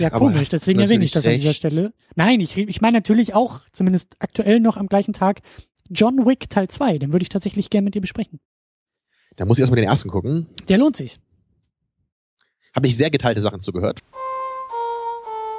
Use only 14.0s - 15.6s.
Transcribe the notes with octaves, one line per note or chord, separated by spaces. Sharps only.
C5
A#4
A4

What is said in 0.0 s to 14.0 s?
Ja, komisch, deswegen erwähne ich das an natürlich dieser recht. Stelle. Nein, ich, ich meine natürlich auch, zumindest aktuell noch am gleichen Tag, John Wick Teil 2. Den würde ich tatsächlich gerne mit dir besprechen. Da muss ich erstmal den ersten gucken. Der lohnt sich. Habe ich sehr geteilte Sachen zugehört.